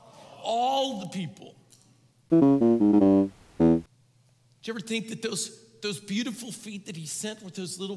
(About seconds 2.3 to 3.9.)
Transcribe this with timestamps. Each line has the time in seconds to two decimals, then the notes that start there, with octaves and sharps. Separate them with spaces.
2.32 E3
2.41 C#3
2.61 A#2
2.80 G#2
2.93 G#2
3.00 G2
3.60 E2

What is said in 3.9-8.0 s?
Do you ever think that those, those beautiful feet that he sent with those little